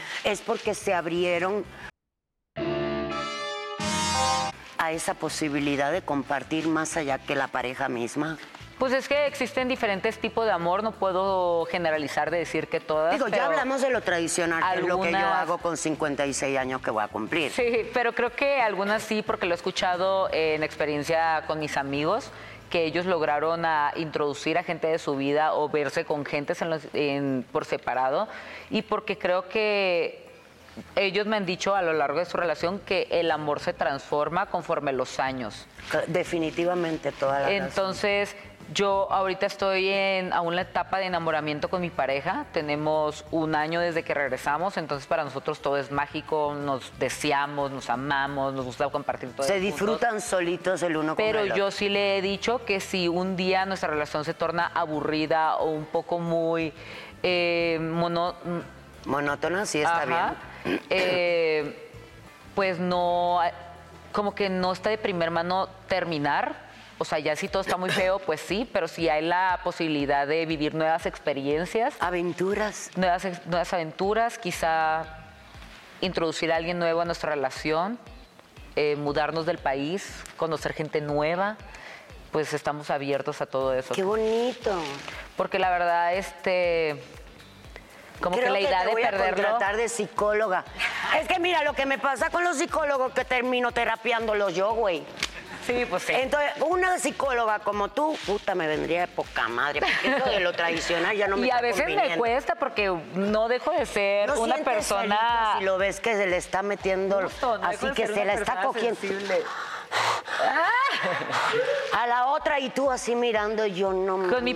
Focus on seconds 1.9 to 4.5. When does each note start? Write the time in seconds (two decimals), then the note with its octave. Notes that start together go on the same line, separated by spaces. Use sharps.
2.57 D2 D3 E4 F4 E5
3.11 G#4 D5 E6
3.80 F2 E3 G#3 D#4 F4
4.14 C5 G5 C6